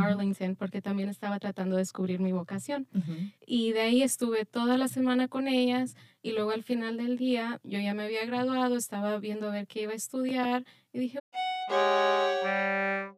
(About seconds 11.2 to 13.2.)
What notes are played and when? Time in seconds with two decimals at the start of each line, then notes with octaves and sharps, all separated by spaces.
11.34 F#5
11.70 G#3 G4 C#5 F#5
12.44 G3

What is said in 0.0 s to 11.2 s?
Arlington porque también estaba tratando de descubrir mi vocación. Y de ahí estuve toda la semana con ellas y luego al final del día yo ya me había graduado, estaba viendo a ver qué iba a estudiar y dije,